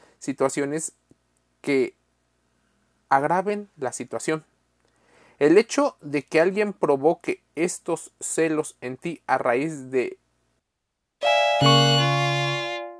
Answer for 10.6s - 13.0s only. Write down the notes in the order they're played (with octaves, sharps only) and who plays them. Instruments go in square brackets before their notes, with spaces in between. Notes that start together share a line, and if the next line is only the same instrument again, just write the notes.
[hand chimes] D5 F5 G#5 [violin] E5
[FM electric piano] C#3 C#6 [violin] A#3 F#6
[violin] F4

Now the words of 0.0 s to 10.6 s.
situaciones que agraven la situación. El hecho de que alguien provoque estos celos en ti a raíz de